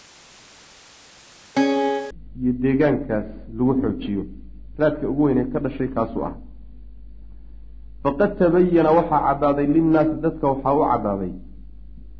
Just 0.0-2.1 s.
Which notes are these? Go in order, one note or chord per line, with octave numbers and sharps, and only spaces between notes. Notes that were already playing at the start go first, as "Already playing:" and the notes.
C#4 G#4